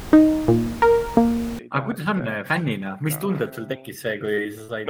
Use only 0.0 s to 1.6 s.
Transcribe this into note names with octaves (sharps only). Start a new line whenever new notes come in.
D#4
A#2
A#4
A#3